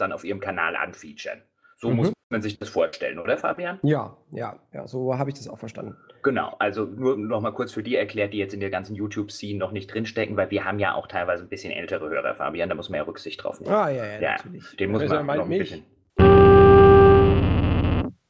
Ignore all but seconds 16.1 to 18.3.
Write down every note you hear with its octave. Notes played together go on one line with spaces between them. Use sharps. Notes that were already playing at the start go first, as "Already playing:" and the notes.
D#1 F#2 G4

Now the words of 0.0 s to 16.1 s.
dann auf ihrem Kanal anfeaturen. So mhm. muss man sich das vorstellen, oder Fabian? Ja, ja, ja, so habe ich das auch verstanden. Genau, also nur noch mal kurz für die erklärt, die jetzt in der ganzen YouTube-Scene noch nicht drinstecken, weil wir haben ja auch teilweise ein bisschen ältere Hörer, Fabian, da muss man ja Rücksicht drauf nehmen. Ah, ja, ja, ja natürlich. Den muss also man noch ein bisschen.